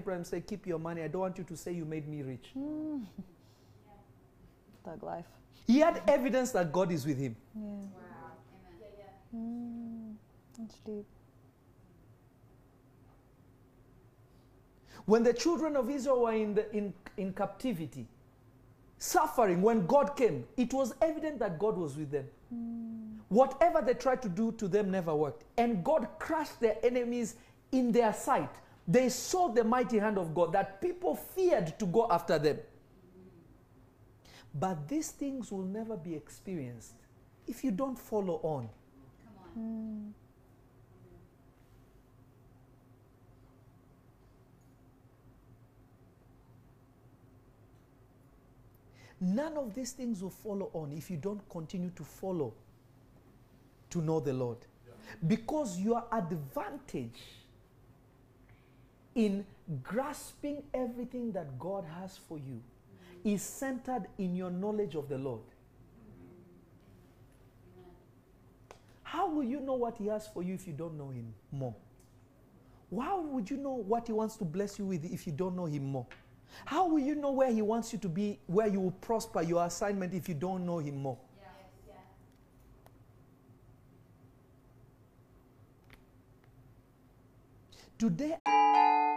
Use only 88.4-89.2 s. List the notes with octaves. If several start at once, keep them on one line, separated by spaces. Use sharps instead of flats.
D4 A4 G#5 B5
F#5 A5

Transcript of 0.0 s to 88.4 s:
Abraham said, Keep your money. I don't want you to say you made me rich. Thug life. He had evidence that God is with him. Yeah. Wow. Amen. Mm, that's deep. When the children of Israel were in, the, in, in captivity, suffering, when God came, it was evident that God was with them. Hmm. Whatever they tried to do to them never worked. And God crushed their enemies in their sight. They saw the mighty hand of God that people feared to go after them. But these things will never be experienced if you don't follow on. Come on. Hmm. None of these things will follow on if you don't continue to follow to know the Lord. Because your advantage in grasping everything that God has for you is centered in your knowledge of the Lord. How will you know what He has for you if you don't know Him more? How would you know what He wants to bless you with if you don't know Him more? How will you know where He wants you to be, where you will prosper your assignment if you don't know Him more? Yes, yeah. Today,